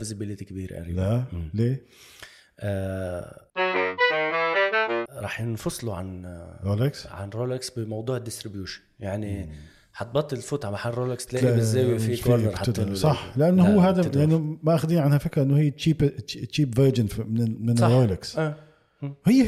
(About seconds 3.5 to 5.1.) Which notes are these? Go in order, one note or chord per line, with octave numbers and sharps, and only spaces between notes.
F#3
F#2
B4
D#3
E3
G3
A3
A#2